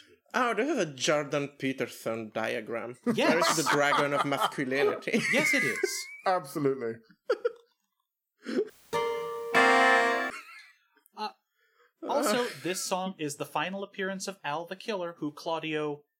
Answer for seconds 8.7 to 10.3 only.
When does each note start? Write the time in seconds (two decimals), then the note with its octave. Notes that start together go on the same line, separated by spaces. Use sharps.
8.93 A#4 D5 C6
9.55 A#3 C4 E4 F#4 D5 F5